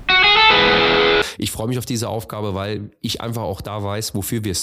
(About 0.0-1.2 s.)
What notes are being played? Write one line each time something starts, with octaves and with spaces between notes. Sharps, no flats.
F#4
G#4
A4
G#2 G#4 B4
B3
G#3
G#3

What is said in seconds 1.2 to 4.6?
ich freue mich auf diese Aufgabe, weil ich einfach auch da weiß, wofür wir es